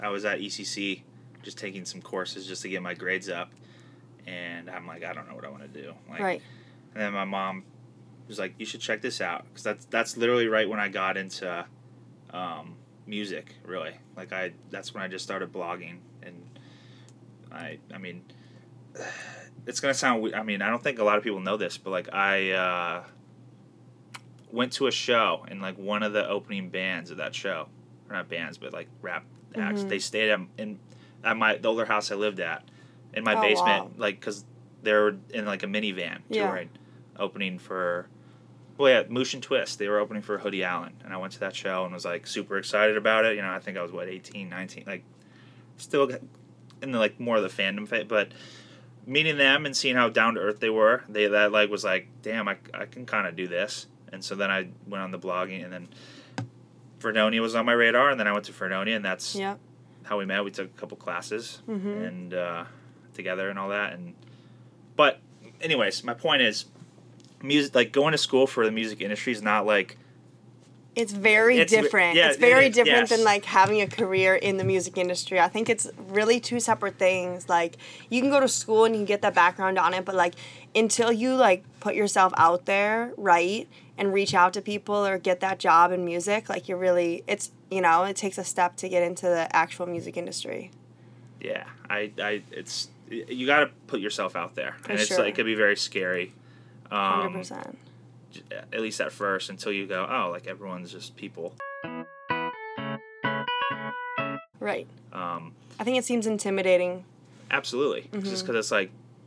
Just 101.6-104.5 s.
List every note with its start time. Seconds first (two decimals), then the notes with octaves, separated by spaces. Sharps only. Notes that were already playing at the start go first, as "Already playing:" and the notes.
Already playing: C#5
101.84 E3 B3
102.30 E3 B3 B4
102.53 A4
102.78 C#3 A3 C#4
103.24 C#3 A3 C#4 B4
103.48 B4
103.62 C#5
103.70 C#3 A3 C#4 B4
104.18 C#3 A3 C#4 E5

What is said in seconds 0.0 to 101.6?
I was at ECC, just taking some courses just to get my grades up, and I'm like, I don't know what I want to do. Like, right. And then my mom was like, you should check this out because that's that's literally right when I got into um, music. Really, like I that's when I just started blogging, and I I mean. It's gonna sound. I mean, I don't think a lot of people know this, but like I uh, went to a show and like one of the opening bands of that show, or not bands, but like rap acts. Mhm. They stayed at in at my the older house I lived at, in my Oh, basement, wow. like because they were in like a minivan Yeah. touring, opening for. Well, yeah, Moosh and Twist. They were opening for Hoodie Allen, and I went to that show and was like super excited about it. You know, I think I was what 18, 19, like still in the like more of the fandom phase, but meeting them and seeing how down to earth they were, they that like was like, damn, I, I can kind of do this. And so then I went on the blogging, and then Fredonia was on my radar, and then I went to Fredonia, and that's Yep. how we met. We took a couple classes Mhm. and uh, together and all that. And but, anyways, my point is, music like going to school for the music industry is not like it's very it's, different. Yeah, it's very it different yes. than like having a career in the music industry. I think it's really two separate things. Like you can go to school and you get that background on it, but like until you like put yourself out there, right, and reach out to people or get that job in music, like you're really it's you know, it takes a step to get into the actual music industry. Yeah. I I it's you got to put yourself out there. For and sure. it's like it could be very scary. Um, 100% at least at first, until you go, oh, like everyone's just people.